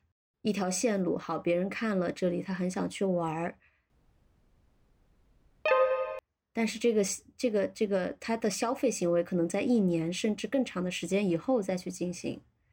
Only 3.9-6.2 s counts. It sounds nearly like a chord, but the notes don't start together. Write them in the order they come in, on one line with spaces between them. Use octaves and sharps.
D#5 A5 C5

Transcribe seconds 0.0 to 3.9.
一条线路好，别人看了这里，他很想去玩儿，